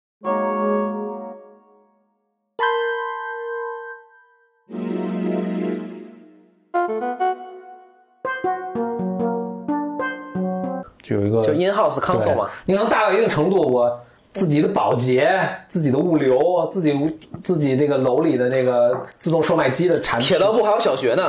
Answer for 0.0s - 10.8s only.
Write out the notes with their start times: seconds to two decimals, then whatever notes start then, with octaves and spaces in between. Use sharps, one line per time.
0.24 F#3 G#3 A#3 D#4 C#5
2.59 A#4 A5 B5 C6 G6
4.66 F#3 G#3 A#3 D#4 F4 E5
6.74 F4
6.88 A3
7.01 B3
7.20 F#4
8.25 C5
8.44 F#4
8.75 A#3
8.99 F#3
9.20 A#3
9.68 D4
9.99 C5
10.35 F#3
10.64 C4